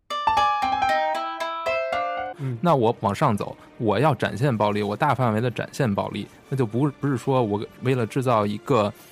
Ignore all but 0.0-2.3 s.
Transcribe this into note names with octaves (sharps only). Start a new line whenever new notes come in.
D5
A5
D5 G#5
C4 G5
G#5
G5
D#4
E4
E4
C5 E5
D4 F5
F#5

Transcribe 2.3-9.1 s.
嗯那我往上走，我要展现暴力，我大范围的展现暴力，那就不是不是说我为了制造一个